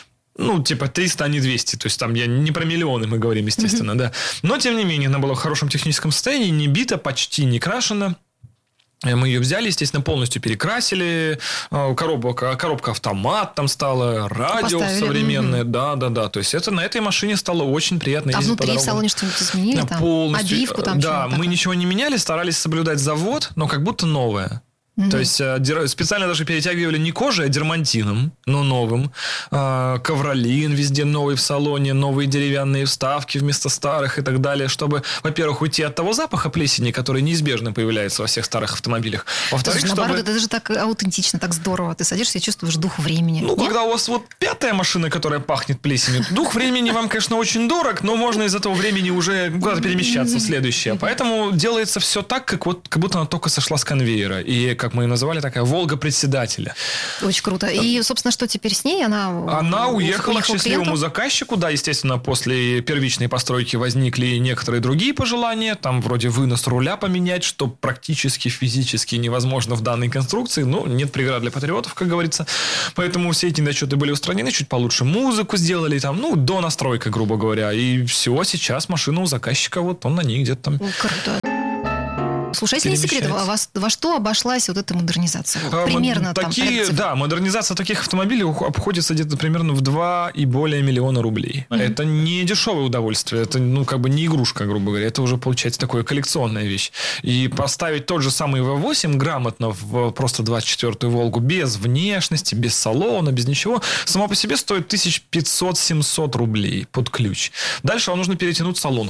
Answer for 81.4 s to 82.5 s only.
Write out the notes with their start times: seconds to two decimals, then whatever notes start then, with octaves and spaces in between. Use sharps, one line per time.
81.44 A3 C4 C#4 G#4 A5
81.83 C#2 B3 D#5 E5 A5 E6
82.17 C#3 A#3 F4 F#4 D#5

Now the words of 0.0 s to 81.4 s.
Ну, типа 300, а не 200. То есть, там я не про миллионы мы говорим, естественно, да. Но, тем не менее, она была в хорошем техническом состоянии, не бита, почти не крашена. Э, Мы ее взяли, естественно, полностью перекрасили. Э, Коробка, коробка автомат там стала, радио Поставили, современное. Да, да, да. То есть это на этой машине стало очень приятно А ездить по внутри в дорогам. салоне что-нибудь изменили? Да, там? полностью. Обивку там? Да, что-нибудь мы такое? ничего не меняли, старались соблюдать завод, но как будто новое. То есть э, специально даже перетягивали не кожей, а дермантином, но новым. А, Ковролин везде новый в салоне, новые деревянные вставки вместо старых и так далее, чтобы, во-первых, уйти от того запаха плесени, который неизбежно появляется во всех старых автомобилях. Во-вторых, Слушай, наоборот, чтобы... это же так аутентично, так здорово. Ты садишься и чувствуешь дух времени. Ну, Нет? когда у вас вот пятая машина, которая пахнет плесенью, дух времени вам, конечно, очень дорог, но можно из этого времени уже куда-то перемещаться в следующее. Поэтому делается все так, как, вот, как будто она только сошла с конвейера. И, как мы ее называли, такая «Волга председателя». Очень круто. И, собственно, что теперь с ней? Она, Она уехала к клиенту? счастливому заказчику. Да, естественно, после первичной постройки возникли некоторые другие пожелания. Там вроде вынос руля поменять, что практически физически невозможно в данной конструкции. Ну, нет преград для патриотов, как говорится. Поэтому все эти недочеты были устранены. Чуть получше музыку сделали. Там, ну, до настройка, грубо говоря. И все, сейчас машина у заказчика, вот он на ней где-то там Круто.